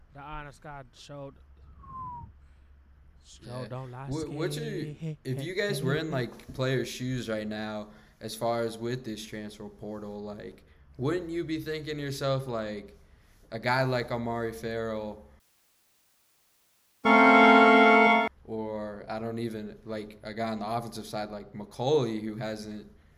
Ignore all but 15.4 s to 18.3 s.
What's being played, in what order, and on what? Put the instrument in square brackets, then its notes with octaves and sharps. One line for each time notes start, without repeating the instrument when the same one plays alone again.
[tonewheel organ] A3 [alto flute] C4 [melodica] C#4 A#4 [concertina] A4 F5 C#6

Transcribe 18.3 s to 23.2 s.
or I don't even like a guy on the offensive side like McCulley who hasn't,